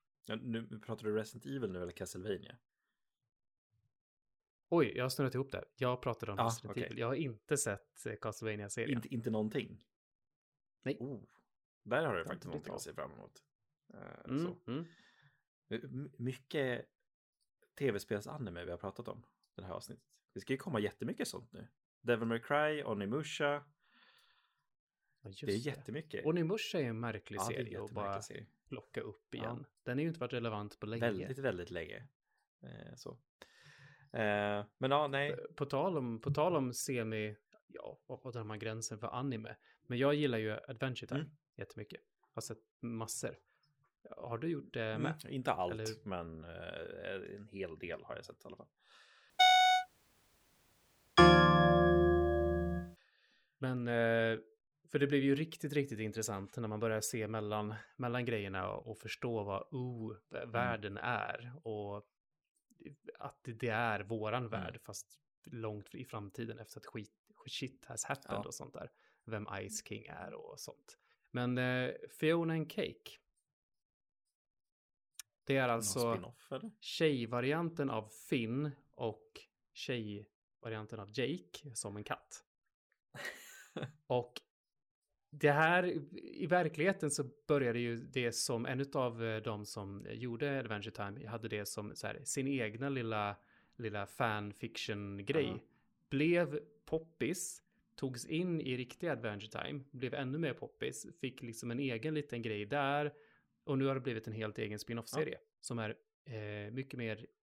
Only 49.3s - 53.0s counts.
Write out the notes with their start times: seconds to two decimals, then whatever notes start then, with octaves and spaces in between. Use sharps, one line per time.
49.40 F#5
51.17 D#2 F3 F4 D5 G#6